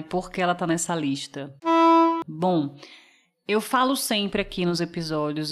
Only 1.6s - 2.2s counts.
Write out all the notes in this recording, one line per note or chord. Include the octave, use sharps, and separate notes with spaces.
E4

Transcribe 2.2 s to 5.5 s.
Bom, eu falo sempre aqui nos episódios,